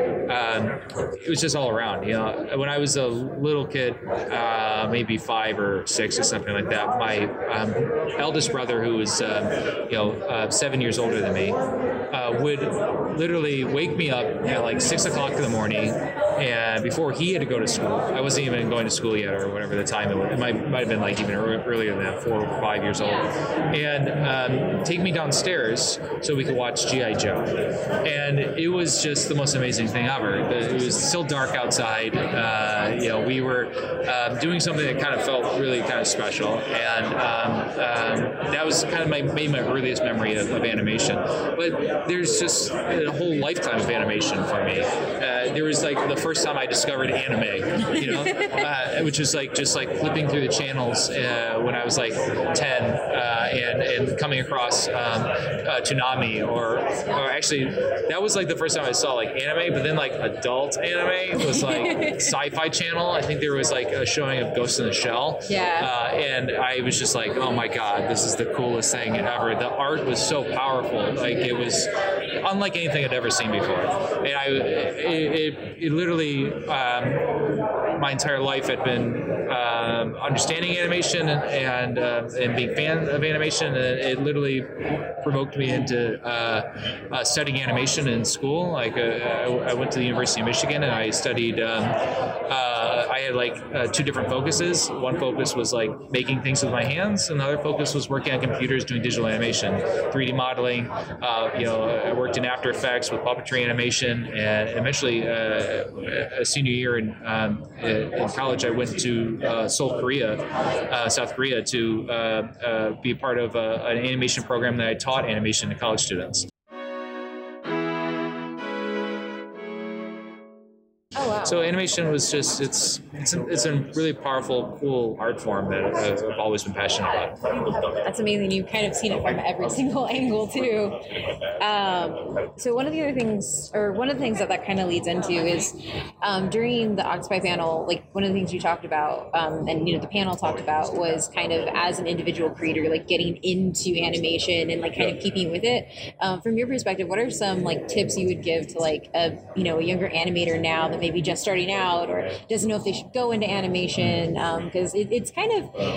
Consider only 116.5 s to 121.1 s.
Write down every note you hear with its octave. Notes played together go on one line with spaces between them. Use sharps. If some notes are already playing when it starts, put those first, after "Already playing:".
B3 D#4 F#4 C#5
E3 B3 E4 G#4
G#3 C#4 E4 B4
F#3 A3 E4 G#4 C#5